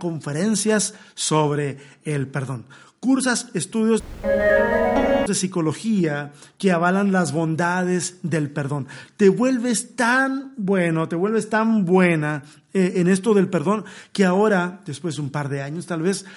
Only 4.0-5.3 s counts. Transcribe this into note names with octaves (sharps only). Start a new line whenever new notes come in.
G#3 C#5
G#3 D#5
C#5
A#3
B3 E5
F#5
C#4 E5
C#5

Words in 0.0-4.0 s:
conferencias sobre el perdón cursas estudios